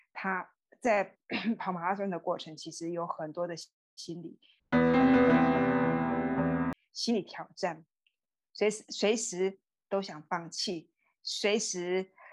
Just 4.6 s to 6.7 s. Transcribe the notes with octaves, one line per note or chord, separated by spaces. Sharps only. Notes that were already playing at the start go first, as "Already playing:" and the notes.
E2 B3
C4
C3
B3
E3 B3
C4
C3
E2
E2
E2